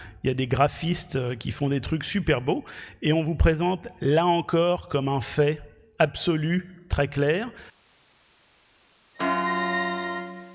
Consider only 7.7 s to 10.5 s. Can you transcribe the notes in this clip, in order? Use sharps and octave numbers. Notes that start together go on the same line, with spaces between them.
F#2 F#3 F4 A#6